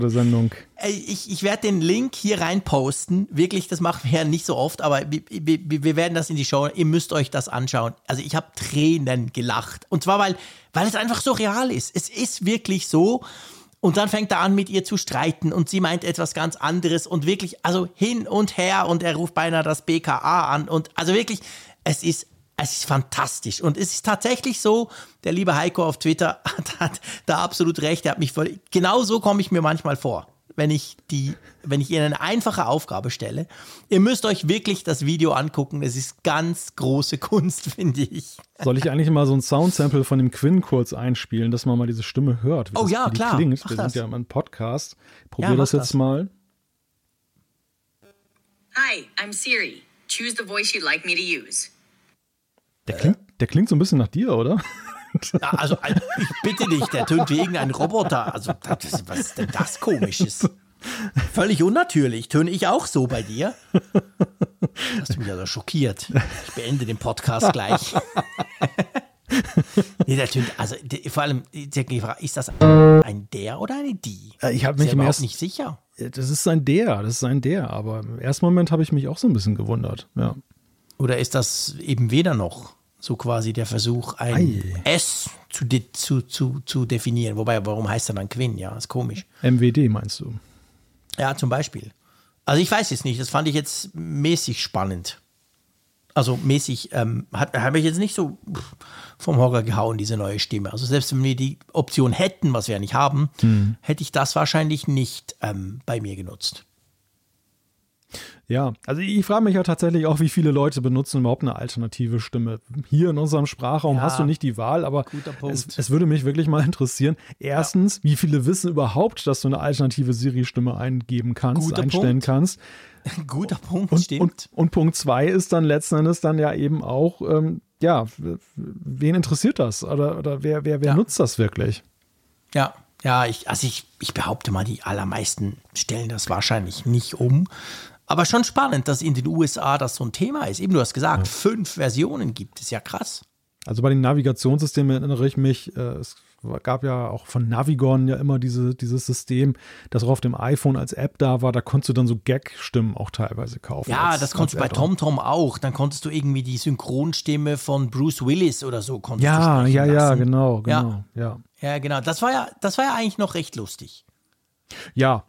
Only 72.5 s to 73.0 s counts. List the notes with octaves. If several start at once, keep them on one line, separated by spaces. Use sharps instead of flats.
D#3